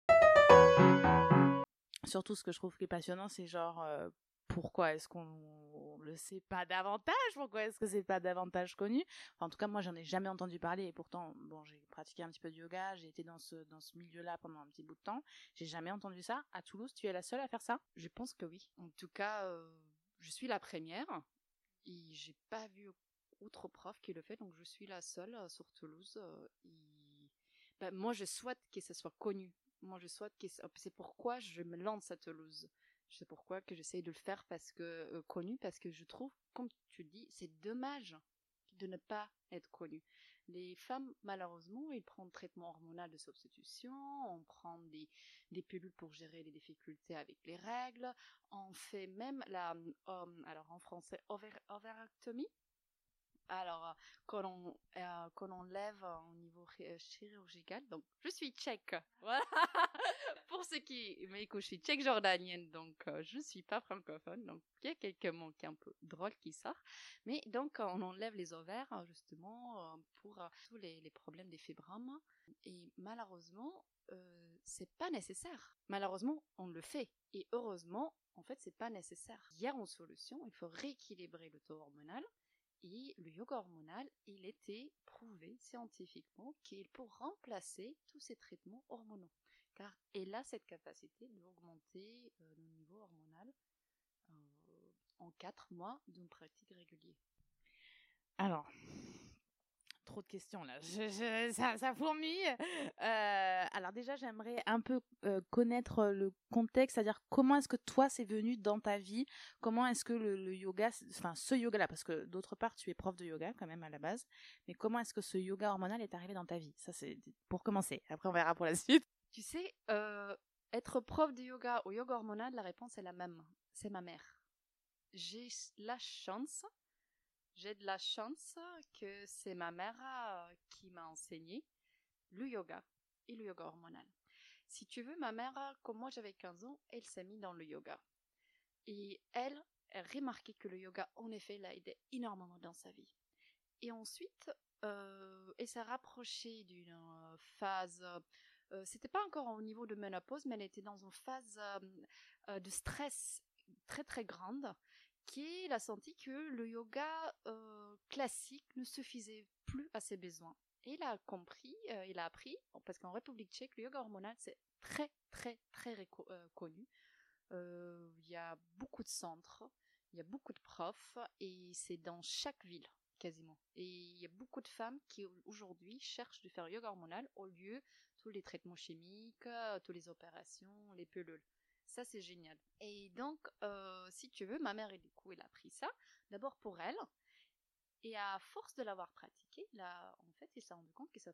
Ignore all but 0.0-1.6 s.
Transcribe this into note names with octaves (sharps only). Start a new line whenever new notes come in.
E5
D#5
D5
E2 B4 C#5
C#3 F#3
E2
C#3 F#3